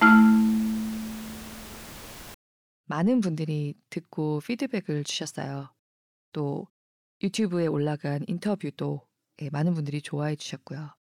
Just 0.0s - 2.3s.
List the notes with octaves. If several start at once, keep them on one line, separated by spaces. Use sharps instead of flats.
A3 E4 F6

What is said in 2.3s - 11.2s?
많은 분들이 듣고 피드백을 주셨어요. 또 유튜브에 올라간 인터뷰도 예, 많은 분들이 좋아해 주셨고요.